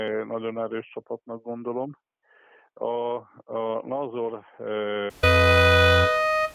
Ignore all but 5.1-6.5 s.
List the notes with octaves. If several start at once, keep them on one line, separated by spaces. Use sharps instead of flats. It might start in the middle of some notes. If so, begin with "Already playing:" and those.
F2 B4 D#5